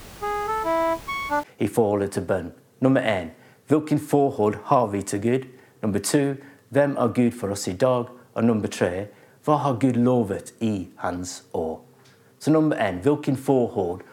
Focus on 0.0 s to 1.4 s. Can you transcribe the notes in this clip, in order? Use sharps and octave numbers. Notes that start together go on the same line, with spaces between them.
G#4
A4
E4
C#6
D4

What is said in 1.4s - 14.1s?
i forholdet til bønn. Nummer én hvilken forhold har vi til Gud? Nummer to hvem er Gud for oss i dag? Og nummer tre hva har Gud lovet i hans år? Så nummer én hvilken forhold